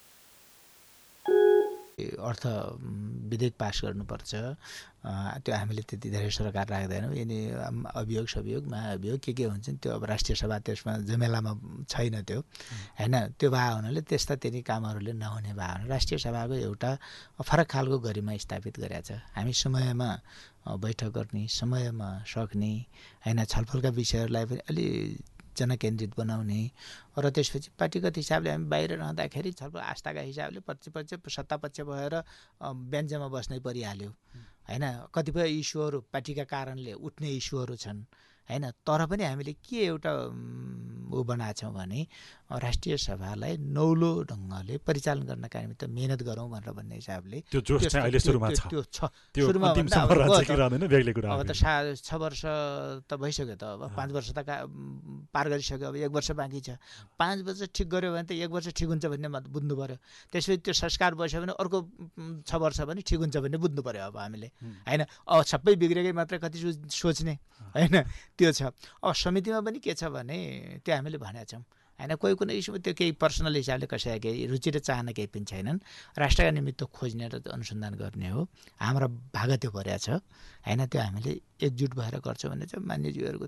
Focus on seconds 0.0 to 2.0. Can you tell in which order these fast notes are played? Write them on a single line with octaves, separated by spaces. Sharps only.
G#5 F#4 G#4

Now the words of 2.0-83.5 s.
अर्थ विधेयक पास गर्नुपर्छ। त्यो हामीले त्यति धेरै सरकार राख्दैनौँ। यिनी अभियोग सभियोग महाअभियोग के के हुन्छन् त्यो अब राष्ट्रिय सभा त्यसमा जमेलामा छैन त्यो। होइन त्यो भए हुनाले त्यस्ता त्यति कामहरूले नहुने भए राष्ट्रिय सभाको एउटा फरक खालको गरिमा स्थापित गरेका छ। हामी समयमा बैठक गर्ने समयमा सक्ने होइन छलफलका विषयहरूलाई पनि अलि जनकेन्द्रित बनाउने र त्यसपछि पार्टीगत हिसाबले हामी बाहिर रहँदाखेरि छलफल आस्थाका हिसाबले प्रतिपक्ष सत्तापक्ष भएर व्यञ्जमा बस्नै परिहाल्यो। होइन कतिपय इस्युहरू पार्टीका कारणले उठ्ने इस्युहरू छन्। होइन तर पनि हामीले के एउटा ऊ बनाएको छौँ भने राष्ट्रिय सभालाई नौलो ढङ्गले परिचालन गर्नका निमित्त मिहिनेत गरौँ भनेर भन्ने हिसाबले त्यो सुरुमा छ। सुरुमा अब त सा छ वर्ष त भइसक्यो त अब पाँच वर्ष त पार गरिसक्यो अब एक वर्ष बाँकी छ। पाँच वर्ष ठिक गऱ्यो भने त एक वर्ष ठिक हुन्छ भन्ने बुझ्नु पऱ्यो त्यसपछि त्यो संस्कार बस्यो भने अर्को छ वर्ष पनि ठिक हुन्छ भन्ने बुझ्नु पऱ्यो अब हामीले। होइन अब सबै बिग्रेकै मात्र कति सोच्ने। होइन त्यो छ। अब समितिमा पनि के छ भने त्यो हामीले भनेका छौँ। होइन कोही कुनै त्यो केही पर्सनल हिसाबले कसैलाई केही रुचि र चाहना केही पनि छैनन्। राष्ट्रका निमित्त खोज्ने र अनुसन्धान गर्ने हो। हाम्रो भाग त्यो परेको छ। होइन त्यो हामीले एकजुट भएर गर्छौँ भने चाहिँ मान्यज्यूहरूको